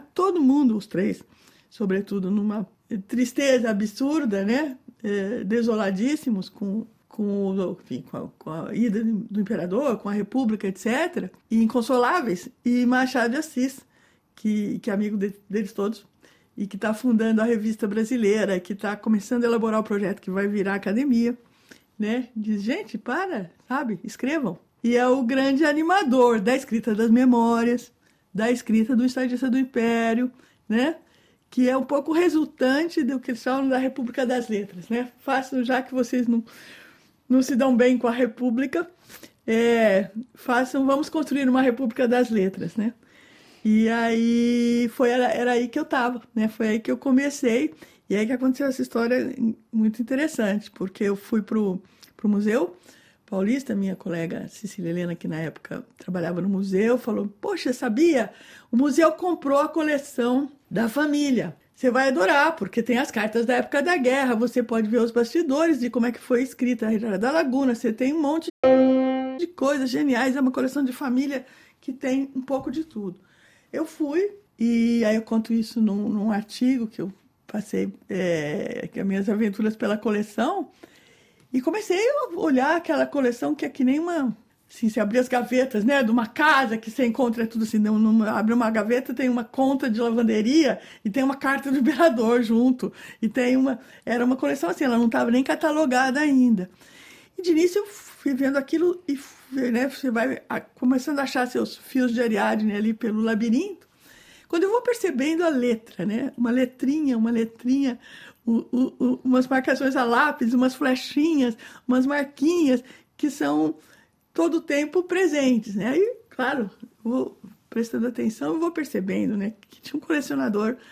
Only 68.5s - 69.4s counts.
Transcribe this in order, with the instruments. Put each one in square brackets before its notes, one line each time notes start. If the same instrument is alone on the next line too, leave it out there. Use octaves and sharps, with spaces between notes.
[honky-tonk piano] C4